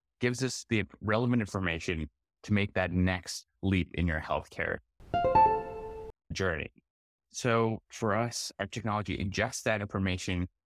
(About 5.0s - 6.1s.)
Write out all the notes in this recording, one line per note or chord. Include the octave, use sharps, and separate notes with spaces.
F5
C5
A5
A4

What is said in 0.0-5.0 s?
gives us the relevant information to make that next leap in your healthcare